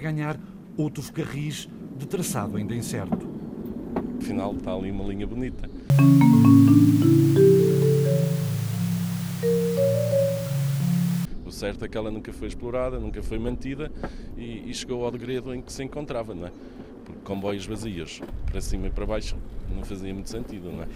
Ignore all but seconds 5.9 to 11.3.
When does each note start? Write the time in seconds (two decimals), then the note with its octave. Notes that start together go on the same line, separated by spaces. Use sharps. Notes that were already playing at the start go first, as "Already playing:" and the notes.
Already playing: C#3
5.99 E3 C#4
6.21 A#3
6.33 A2
6.45 C#4
6.67 E3 D4
7.02 C#3 E4
7.36 F3 G4
7.59 A4
7.71 C#3
7.82 A4
8.05 E3 C#5
8.40 A2
8.74 F3
9.08 C#3
9.43 F3 A#4
9.60 A#4
9.77 A#2 C#5
9.94 D5
10.11 E3 C#5
10.46 C#3
10.80 F3